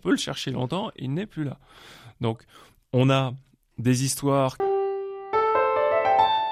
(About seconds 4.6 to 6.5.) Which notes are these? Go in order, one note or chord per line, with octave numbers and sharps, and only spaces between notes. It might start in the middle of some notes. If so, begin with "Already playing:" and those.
Already playing: G4
A4
C5
D5
E5
G5
A5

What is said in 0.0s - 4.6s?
peut le chercher longtemps, il n'est plus là. Donc, on a des histoires